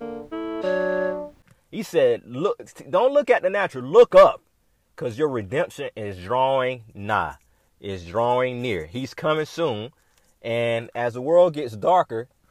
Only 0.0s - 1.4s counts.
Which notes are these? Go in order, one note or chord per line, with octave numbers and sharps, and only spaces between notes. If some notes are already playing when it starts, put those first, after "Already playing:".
D3 A#3
A3 E4
F#3 D4 C#5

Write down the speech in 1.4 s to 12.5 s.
He said, look don't look at the natural, look up. Because your redemption is drawing nigh. Is drawing near. He's coming soon. And as the world gets darker,